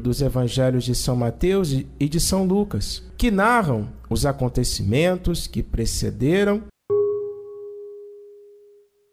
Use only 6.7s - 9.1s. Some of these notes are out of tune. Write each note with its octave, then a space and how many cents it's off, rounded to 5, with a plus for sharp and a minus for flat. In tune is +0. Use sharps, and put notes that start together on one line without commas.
G#4 -25